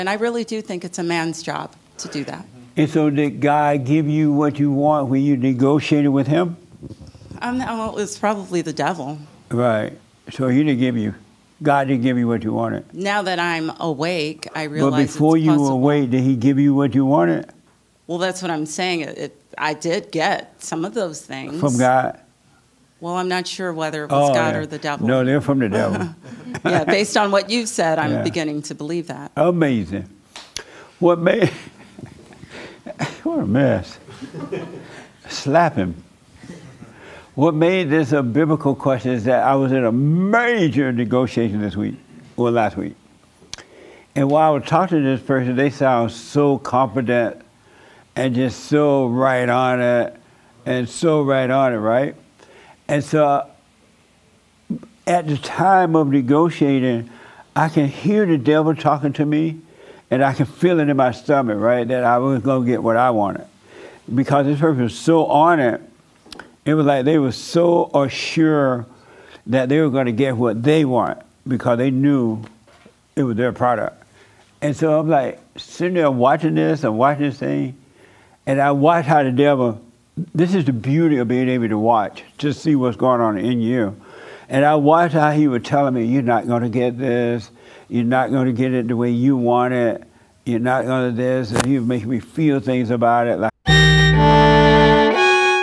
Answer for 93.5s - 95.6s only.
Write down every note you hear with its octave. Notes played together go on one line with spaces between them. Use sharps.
B1 D#3 G4 A#6
A3 D4
F#4 G#5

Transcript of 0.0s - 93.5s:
And I really do think it's a man's job to do that. And so did God give you what you want when you negotiated with him? Um, well, it's probably the devil. Right. So he didn't give you, God didn't give you what you wanted. Now that I'm awake, I realize But before you were awake, did he give you what you wanted? Well, that's what I'm saying. It, it, I did get some of those things from God? Well, I'm not sure whether it was oh, God Oh, yeah. or the devil. No, they're from the devil. yeah, based on what you've said, I'm Yeah. beginning to believe that. Amazing. What made what a mess. Slap him. What made this a biblical question is that I was in a major negotiation this week, or last week. And while I was talking to this person, they sound so confident and just so right on it and so right on it, right? And so at the time of negotiating, I can hear the devil talking to me, and I can feel it in my stomach, right, that I was going to get what I wanted. Because this person was so on it, it was like they were so assured that they were going to get what they want because they knew it was their product. And so I'm like sitting there watching this and watching this thing, and I watch how the devil. This is the beauty of being able to watch, to see what's going on in you. And I watched how he was telling me, "You're not going to get this. You're not going to get it the way you want it. You're not going to this." And he was making me feel things about it, like